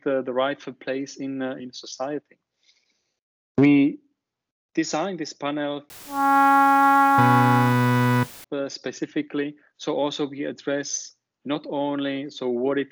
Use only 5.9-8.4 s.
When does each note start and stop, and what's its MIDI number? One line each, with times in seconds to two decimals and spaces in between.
6.08 7.72 61
7.18 8.23 47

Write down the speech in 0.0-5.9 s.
the, the rightful place in, uh, in society. We designed this panel